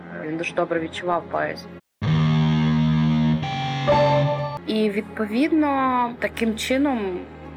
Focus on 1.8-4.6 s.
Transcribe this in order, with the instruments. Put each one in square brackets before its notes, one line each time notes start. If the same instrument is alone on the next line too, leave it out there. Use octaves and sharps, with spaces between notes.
[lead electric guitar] D#2 G#2
C#3 G5
[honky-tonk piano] D5 A5